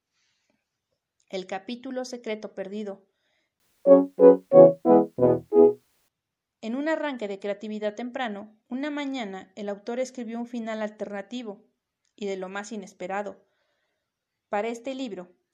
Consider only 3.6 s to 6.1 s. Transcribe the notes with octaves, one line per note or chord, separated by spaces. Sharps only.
F#3 C#4 G#4 C#5
F#3 C#4 G#4 B4
C#3 E3 B3 F#4 C#5
E3 G#3 B3 E4 B4
E2 B2 B3
B2 B3 E4 G#4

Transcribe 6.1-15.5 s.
En un arranque de creatividad temprano, una mañana el autor escribió un final alternativo y de lo más inesperado. Para este libro